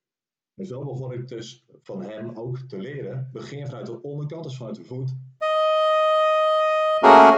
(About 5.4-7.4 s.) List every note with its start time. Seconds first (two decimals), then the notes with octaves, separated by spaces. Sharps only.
5.41 D#5
7.03 A3 A#3 C#4 F#4 G#4 A#4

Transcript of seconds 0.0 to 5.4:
En zo begon ik dus van hem ook te leren. Begin vanuit de onderkant, dus vanuit de voet,